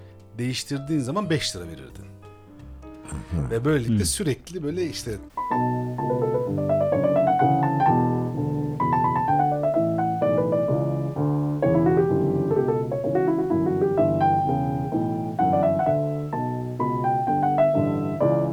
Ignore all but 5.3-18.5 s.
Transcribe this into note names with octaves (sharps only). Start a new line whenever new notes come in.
B5
B1 B2 A5
C#2 B2 A5
B4
A4
B4
G1 G2 D3
D5
E5
D5
F#1 F#2 D3 C#5
D5
E5
F#5
D2 C#3 E3 F#5
A5
G5
E1 E2 B2 A5
E1 D2 D3
F#1 E2 B2 B5
A5
B5
A5
D2 D3 G5
F#5
D5
E5
A1 A2 E3 E5
F#5
B1 A2 E3 D5
B4
D5
C#2 C#3 E3
D2 D3
E1 E2 C#3 E3 C#5
E4
F#4
G4
G1 F#2 C#3 E3
A4
C#2 B2 G4
A4
C#5
C#2 C#3 E3 C#5
F#4
E4
F#4
G1 F#2 E3 E4
F#4
G4
G1 G2 E3 E5
G5
E1 E2 C#3
B1 A2 E3
G1 F#2 E3 F#5
D5
E5
F#5
D2 D3 E5
B1 B2 A5
C#2 B2 B5
G5
G1 G2 D3 G5
F#5
E5
A1 G2 D3
C#2 C#3 E3 D5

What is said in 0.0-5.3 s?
değiştirdiğin zaman 5 lira verirdin. Ve böylelikle sürekli böyle işte